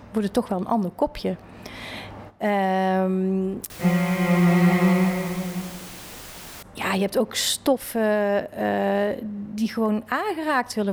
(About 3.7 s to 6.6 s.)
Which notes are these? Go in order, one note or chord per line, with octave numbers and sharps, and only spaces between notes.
F3 F#3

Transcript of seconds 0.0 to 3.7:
wordt het toch wel een ander kopje. Um,